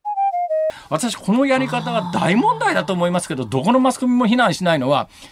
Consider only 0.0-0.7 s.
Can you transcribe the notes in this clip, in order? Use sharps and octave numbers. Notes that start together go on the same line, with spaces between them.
G#5
G5
F5
D#5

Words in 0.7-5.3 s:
私このやり方が大問題だと思いますけどどこのマスコミも非難しないのは